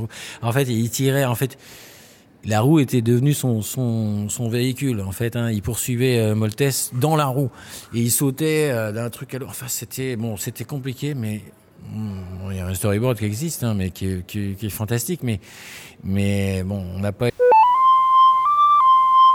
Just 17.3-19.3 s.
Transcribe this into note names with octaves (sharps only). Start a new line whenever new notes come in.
B4
A5
B5
C6
C6
D6
D6
D6
C6